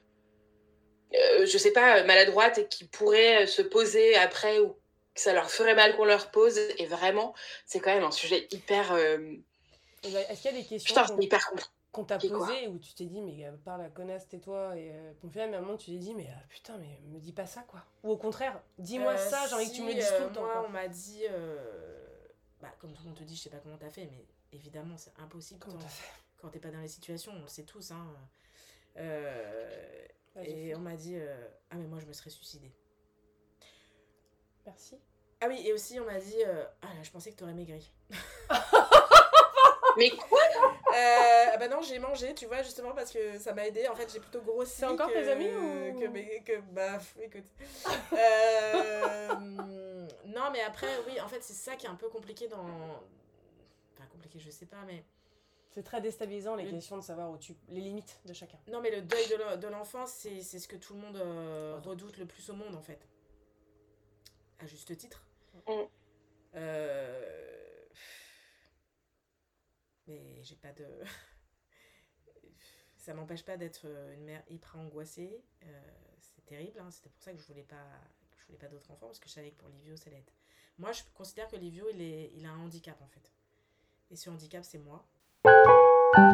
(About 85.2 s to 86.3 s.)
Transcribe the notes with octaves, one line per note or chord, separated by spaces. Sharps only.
A4 C5 G5 F#6 G#6
B4 G#5 C#6
G3 G5 A5 F#6